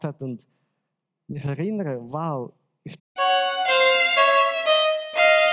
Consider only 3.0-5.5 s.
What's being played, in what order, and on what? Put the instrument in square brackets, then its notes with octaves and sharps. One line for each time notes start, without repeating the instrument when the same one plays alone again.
[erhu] C#5 [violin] F#5
[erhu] C5 [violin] F5
[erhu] C#5 [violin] E5
[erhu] D#5
[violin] D#5 [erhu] F5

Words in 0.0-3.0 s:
hat und mich erinnern, wow, ich